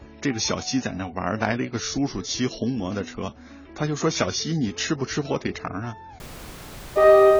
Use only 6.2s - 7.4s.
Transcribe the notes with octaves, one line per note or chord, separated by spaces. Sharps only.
G4 D#5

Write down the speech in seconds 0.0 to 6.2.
这个小西在那玩，来了一个叔叔骑红摩托车，他就说小西你吃不吃火腿肠啊？